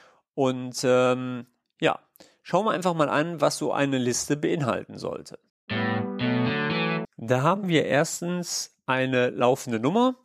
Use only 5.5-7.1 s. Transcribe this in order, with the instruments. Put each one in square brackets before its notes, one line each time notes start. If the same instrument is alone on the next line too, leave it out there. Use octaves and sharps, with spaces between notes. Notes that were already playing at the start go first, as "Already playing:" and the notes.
[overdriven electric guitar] A2 [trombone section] G3 B3
[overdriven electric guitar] B2 [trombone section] F#3 A3
[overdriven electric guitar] D3
E3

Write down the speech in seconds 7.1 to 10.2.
Da haben wir erstens eine laufende Nummer.